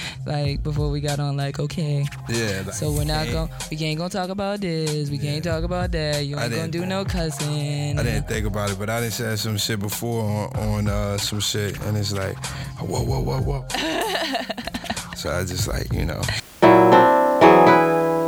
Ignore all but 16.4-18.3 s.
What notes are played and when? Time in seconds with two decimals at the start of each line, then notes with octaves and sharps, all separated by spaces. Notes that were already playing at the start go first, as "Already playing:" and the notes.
16.62 A#2 F#3 E4
16.92 C4 D4
17.41 E3 F#3 G#4
17.67 E4 B4